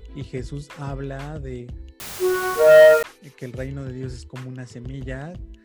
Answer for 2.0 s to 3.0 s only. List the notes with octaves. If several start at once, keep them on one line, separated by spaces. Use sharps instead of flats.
F#4
A#4 D#5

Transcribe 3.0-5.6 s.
que el reino de Dios es como una semilla.